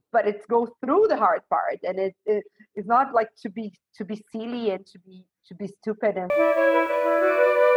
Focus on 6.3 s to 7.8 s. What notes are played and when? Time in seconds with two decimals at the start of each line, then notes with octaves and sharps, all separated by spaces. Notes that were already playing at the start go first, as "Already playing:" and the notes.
Already playing: D5
6.38 E4
6.54 E4 C#5
6.72 B4
6.80 C#5
6.87 B4 D5
7.03 E4
7.20 F#4
7.36 B4
7.53 B4